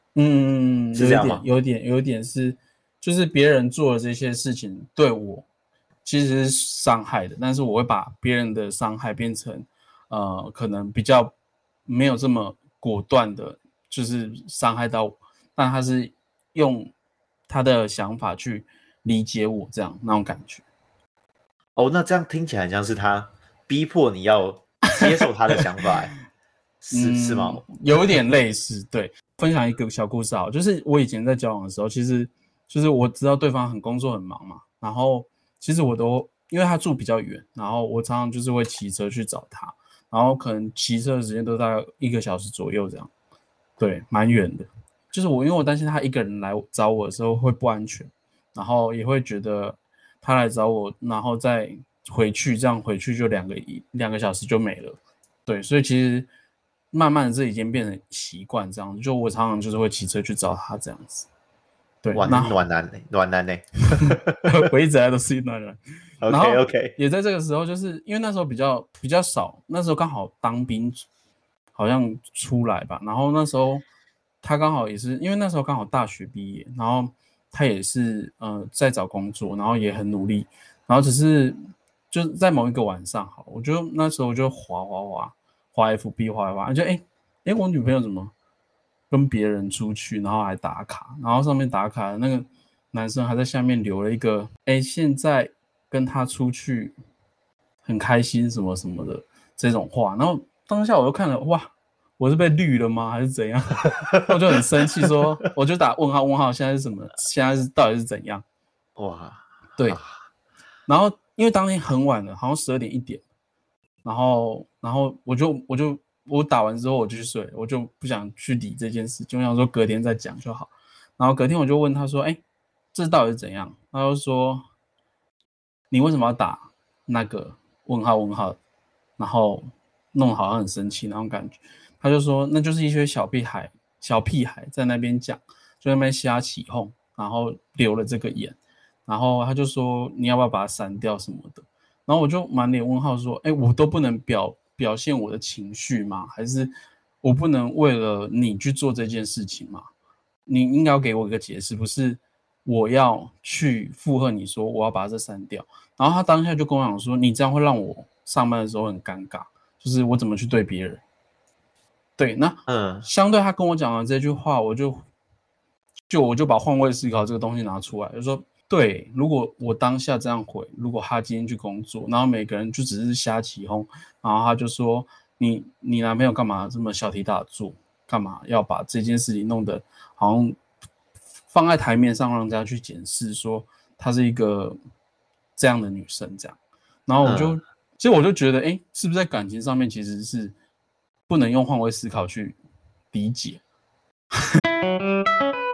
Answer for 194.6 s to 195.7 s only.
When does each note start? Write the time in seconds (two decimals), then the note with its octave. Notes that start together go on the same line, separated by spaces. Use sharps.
194.65 E4
194.82 F#3
195.00 G3
195.26 E5
195.41 C#4
195.53 B4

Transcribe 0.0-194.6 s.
嗯，是这样吗？有点，有点是。就是别人做的这些事情对我其实是伤害的，但是我会把别人的伤害变成，呃，可能比较没有这么果断的，就是伤害到我，但他是用他的想法去理解我这样那种感觉。哦，那这样听起来像是他逼迫你要接受他的想法，是是吗？有点类似。对，分享一个小故事啊，就是我以前在交往的时候，其实。就是我知道对方很工作很忙嘛，然后其实我都因为他住比较远，然后我常常就是会骑车去找他，然后可能骑车的时间都大概一个小时左右这样，对，蛮远的。就是我因为我担心他一个人来找我的时候会不安全，然后也会觉得他来找我，然后再回去，这样回去就两个一两个小时就没了。对，所以其实慢慢的这已经变成习惯，这样就我常常就是会骑车去找他这样子。暖暖男呢？暖男呢？我一直来都是暖男。OK OK，也在这个时候，就是因为那时候比较比较少，那时候刚好当兵，好像出来吧。然后那时候他刚好也是，因为那时候刚好大学毕业，然后他也是呃在找工作，然后也很努力。然后只是就在某一个晚上，好，我就那时候就滑滑滑 滑 FB 滑滑，就哎 哎，我女朋友怎么？跟别人出去，然后还打卡，然后上面打卡的那个男生还在下面留了一个“哎，现在跟他出去很开心什么什么的”这种话。然后当下我就看了，哇，我是被绿了吗？还是怎样？我就很生气，说我就打问号问号，现在是什么？现在是到底是怎样？哇，对。然后因为当天很晚了，好像十二点一点，然后然后我就我就。我打完之后我就去睡，我就不想去理这件事，就想说隔天再讲就好。然后隔天我就问他说：“哎，这到底是怎样？”他就说：“你为什么要打那个问号问号？然后弄好像很生气那种感觉。”他就说：“那就是一些小屁孩，小屁孩在那边讲，就在那边瞎起哄，然后留了这个言。然后他就说：你要不要把它删掉什么的？然后我就满脸问号说：哎，我都不能表。”表现我的情绪吗？还是我不能为了你去做这件事情吗？你应该要给我一个解释，不是我要去附和你说我要把这删掉。然后他当下就跟我讲说：“你这样会让我上班的时候很尴尬，就是我怎么去对别人？”对，那嗯，相对他跟我讲的这句话，我就就我就把换位思考这个东西拿出来，就说。对，如果我当下这样回，如果他今天去工作，然后每个人就只是瞎起哄，然后他就说你你男朋友干嘛这么小题大做，干嘛要把这件事情弄得好像放在台面上让人家去检视，说她是一个这样的女生这样，然后我就其实我就觉得，哎，是不是在感情上面其实是不能用换位思考去理解？